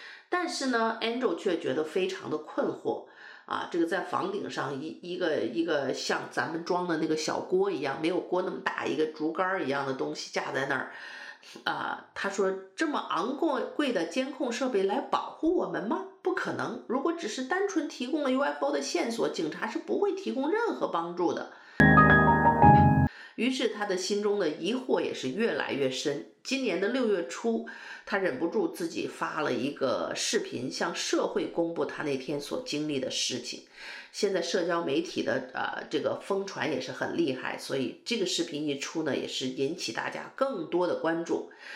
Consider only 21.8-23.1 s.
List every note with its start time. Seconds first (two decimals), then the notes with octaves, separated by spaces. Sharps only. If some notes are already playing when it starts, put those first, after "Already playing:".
Already playing: D#2 D#3 G#3 C4 G#6 A#6
21.97 D#6
22.10 G#6
22.27 A#5
22.45 A#5
22.62 F#1 F2 C3 D#3 G#3 G#5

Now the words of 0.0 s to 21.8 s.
但是呢，Angel 却觉得非常的困惑 啊，这个在房顶上一一个一个像咱们装的那个小锅一样，没有锅那么大，一个竹竿一样的东西架在那儿。啊，他说这么昂贵贵的监控设备来保护我们吗？不可能。如果只是单纯提供了 UFO 的线索，警察是不会提供任何帮助的。